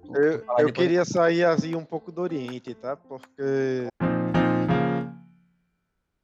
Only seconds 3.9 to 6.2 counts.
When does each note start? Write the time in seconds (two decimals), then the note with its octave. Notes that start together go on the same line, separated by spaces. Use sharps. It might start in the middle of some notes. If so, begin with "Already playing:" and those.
4.00 A#2 F3 C4 D#4
4.34 A#2 F3 C4 D#4
4.68 C#3 F3 A#3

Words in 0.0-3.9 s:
tu eu, eu queria sair assim um pouco do Oriente, tá? Porque,